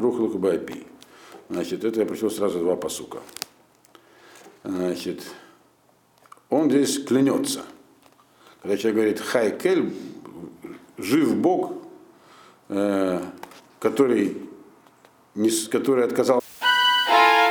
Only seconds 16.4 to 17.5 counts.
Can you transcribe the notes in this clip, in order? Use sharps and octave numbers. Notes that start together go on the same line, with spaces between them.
B5 F#6 G6
E4 F4 A4 F5 G#5 A#5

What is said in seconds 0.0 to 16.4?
Рух Локабапи. Значит, это я прочел сразу два посука. Значит, он здесь клянется. Когда человек говорит Хайкель, жив Бог, э, который, не, который отказал